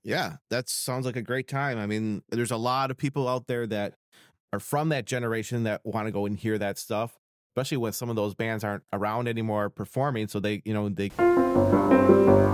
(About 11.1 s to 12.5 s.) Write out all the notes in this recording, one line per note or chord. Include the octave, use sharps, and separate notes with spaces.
F4
C4
G1
G2
C4
G3
G1